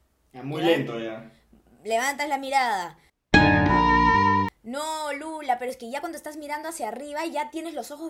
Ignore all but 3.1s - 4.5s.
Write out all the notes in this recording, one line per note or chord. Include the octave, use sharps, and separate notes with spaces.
D1 F#2 D3 D4 D#4 G#5
A#1 D4 A#4 B5
G2